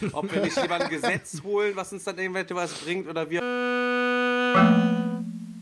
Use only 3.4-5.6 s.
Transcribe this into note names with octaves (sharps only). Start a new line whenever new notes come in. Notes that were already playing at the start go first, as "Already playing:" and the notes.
B3
F3 A3 A#3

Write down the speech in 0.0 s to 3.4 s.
ob wir nicht lieber ein Gesetz holen, was uns dann irgendwelche was bringt oder wie